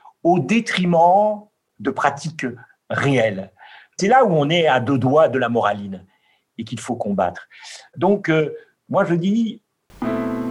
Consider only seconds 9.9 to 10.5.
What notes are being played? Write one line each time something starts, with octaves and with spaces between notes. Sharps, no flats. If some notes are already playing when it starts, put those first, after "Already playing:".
B2 A3 C4 E4